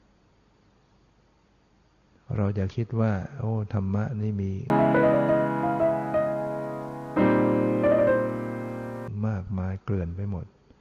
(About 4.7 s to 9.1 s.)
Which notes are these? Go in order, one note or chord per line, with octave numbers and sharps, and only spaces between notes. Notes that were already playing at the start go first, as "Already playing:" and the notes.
Already playing: C#3 E3 G#3 B3
E5
B4
D#5
D5
D#5
F5
E5
D#5
A#2 G3 C4 D#4
D5
D#5
D5
C5